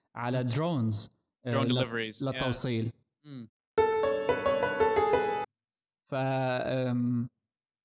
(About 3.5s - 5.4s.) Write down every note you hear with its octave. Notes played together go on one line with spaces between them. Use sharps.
A4
C#5
B4
C#5
B4
A4
G#4
B4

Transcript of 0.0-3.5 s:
على drones drone deliveries للتوصيل.